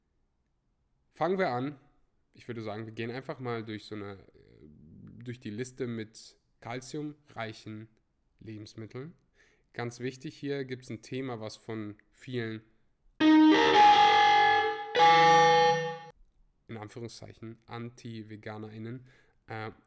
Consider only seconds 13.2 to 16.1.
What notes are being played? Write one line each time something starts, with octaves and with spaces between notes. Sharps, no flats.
D#4
G4 A#4
A4 G5 G#5
B4 G#5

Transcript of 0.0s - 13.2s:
Fangen wir an. Ich würde sagen, wir gehen einfach mal durch so eine äh, durch die Liste mit kalziumreichen Lebensmitteln. Ganz wichtig hier gibt es ein Thema, was von vielen